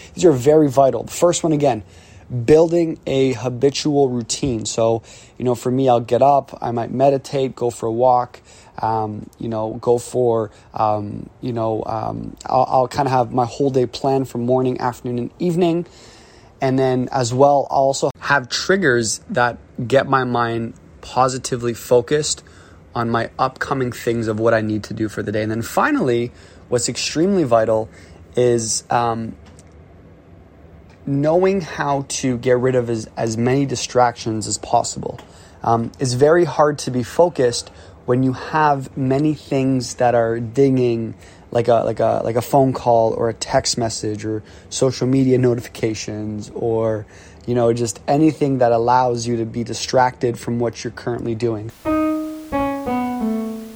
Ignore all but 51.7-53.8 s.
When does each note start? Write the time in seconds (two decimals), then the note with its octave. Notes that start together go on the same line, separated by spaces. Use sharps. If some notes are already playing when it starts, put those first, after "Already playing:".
51.86 D#4
52.52 C#4
52.87 B3
53.21 A3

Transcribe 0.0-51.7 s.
These are very vital. The first one, again, building a habitual routine. So, you know, for me, I'll get up, I might meditate, go for a walk, um, you know, go for, um, you know, um, I'll, I'll kind of have my whole day planned for morning, afternoon, and evening. And then as well, I'll also have triggers that get my mind positively focused on my upcoming things of what I need to do for the day. And then finally, what's extremely vital is um, knowing how to get rid of as, as many distractions as possible. Um, it's very hard to be focused when you have many things that are dinging, like a like a like a phone call or a text message or social media notifications or you know just anything that allows you to be distracted from what you're currently doing.